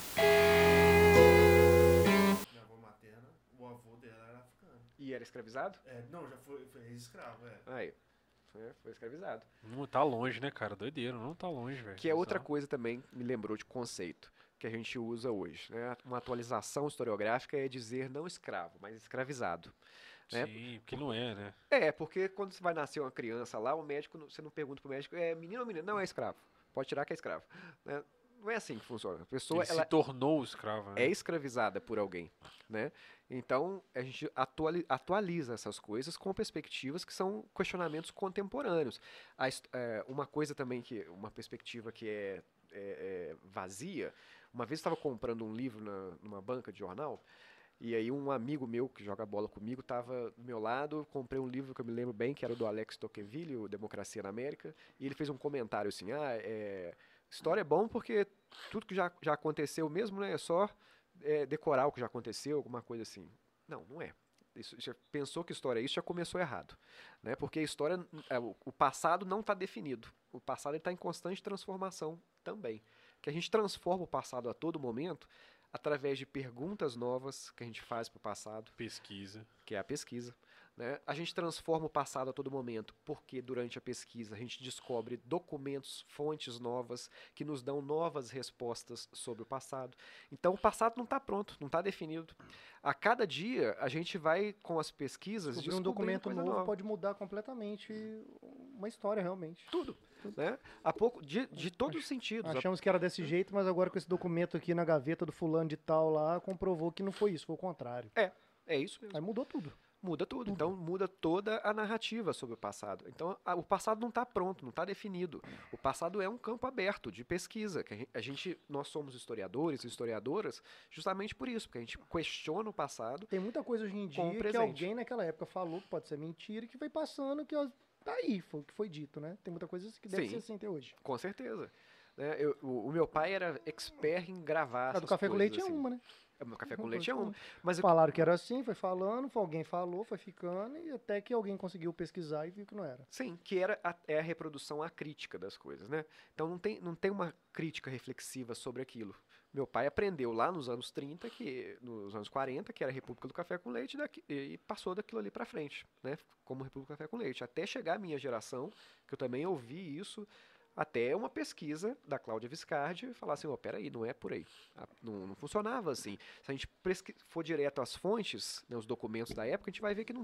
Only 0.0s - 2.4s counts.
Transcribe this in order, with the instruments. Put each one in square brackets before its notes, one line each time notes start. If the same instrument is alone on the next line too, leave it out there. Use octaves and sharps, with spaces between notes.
[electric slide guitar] F2 E5 [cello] G#4
[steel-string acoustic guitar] F4 B4 C5
[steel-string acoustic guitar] F#2 [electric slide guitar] G3